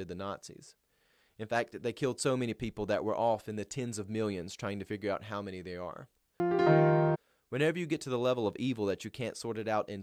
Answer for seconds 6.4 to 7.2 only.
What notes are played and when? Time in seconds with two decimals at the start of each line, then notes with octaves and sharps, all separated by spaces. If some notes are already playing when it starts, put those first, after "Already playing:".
Already playing: F3 F4
6.51 G4
6.59 F4
6.66 D#3 D#4